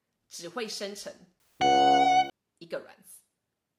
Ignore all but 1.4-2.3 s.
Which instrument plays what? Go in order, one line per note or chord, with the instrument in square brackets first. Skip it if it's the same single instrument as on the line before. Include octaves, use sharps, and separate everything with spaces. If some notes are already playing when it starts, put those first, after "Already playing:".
[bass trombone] C#2 [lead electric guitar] F#5